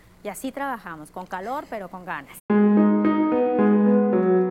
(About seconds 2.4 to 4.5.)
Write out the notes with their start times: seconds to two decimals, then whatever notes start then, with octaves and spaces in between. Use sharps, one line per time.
2.50 G#3
2.77 D#4
3.05 D#4
3.32 B3
3.59 G#3
3.86 B3
4.13 F#3